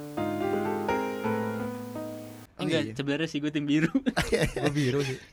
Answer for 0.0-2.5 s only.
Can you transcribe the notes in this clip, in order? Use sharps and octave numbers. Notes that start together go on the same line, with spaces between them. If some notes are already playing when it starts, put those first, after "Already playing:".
Already playing: D3
G#2 D#4 F4
F4 G4
G#3
G4 A4
C4 G#4 A#4
A2 A4 B4
B3
D#4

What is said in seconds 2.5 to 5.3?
Oh, Enggak, iya. sebenarnya sih gue tim biru. Gue biru sih.